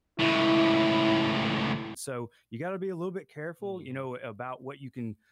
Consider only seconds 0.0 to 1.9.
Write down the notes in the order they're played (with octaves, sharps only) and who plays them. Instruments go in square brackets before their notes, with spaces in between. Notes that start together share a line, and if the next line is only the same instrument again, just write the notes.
[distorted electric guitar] C#2 A2 [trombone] E4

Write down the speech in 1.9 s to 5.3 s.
So you got to be a little bit careful, you mm-hmm. know, about what you can